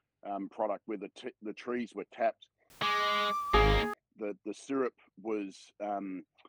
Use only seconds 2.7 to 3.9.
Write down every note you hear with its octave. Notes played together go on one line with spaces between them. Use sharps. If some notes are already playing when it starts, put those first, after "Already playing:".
G#3 D6
G#1 D#2 A#3 G#4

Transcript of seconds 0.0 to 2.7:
um, product, where the t- the trees were tapped.